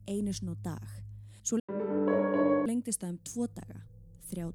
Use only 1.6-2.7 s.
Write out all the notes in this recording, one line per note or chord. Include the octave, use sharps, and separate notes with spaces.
G3
A4
G2
C#5
G2 A#4
D3 C#5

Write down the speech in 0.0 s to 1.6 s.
einu svona dag. Svo